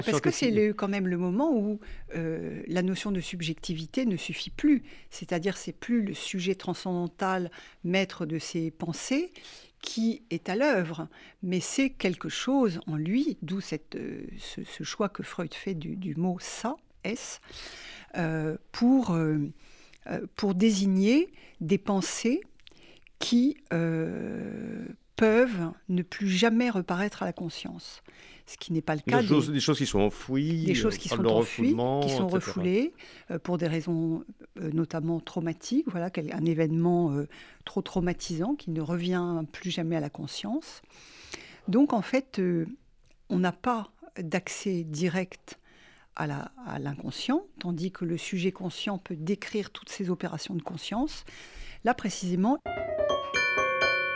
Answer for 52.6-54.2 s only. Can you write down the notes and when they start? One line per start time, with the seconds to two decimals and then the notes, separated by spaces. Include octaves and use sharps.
52.66 F5
52.77 E5
52.88 D#5
52.98 D5
53.09 C#5 C#6
53.34 B4 F#6 A6 D7 G7
53.57 C5 C#6
53.81 C#5 F#6 A6 D7 G7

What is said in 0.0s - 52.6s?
Parce que c'est quand même le moment où euh, la notion de subjectivité ne suffit plus. C'est-à-dire, c'est plus le sujet transcendantal, maître de ses pensées, qui est à l'œuvre, mais c'est quelque chose en lui, d'où euh, ce, choix que Freud fait du, mot ça, S, pour, pour désigner des pensées qui euh, peuvent ne plus jamais reparaître à la conscience. Ce qui n'est pas le cas des, choses, des, choses qui sont enfouies, des choses qui sont enfouies, qui sont refoulées euh, pour des raisons euh, notamment traumatiques. Voilà, un événement trop traumatisant qui ne revient plus jamais à la conscience. Donc en fait, on n'a pas d'accès direct à l'inconscient, tandis que le sujet conscient peut décrire toutes ces opérations de conscience. Là, précisément,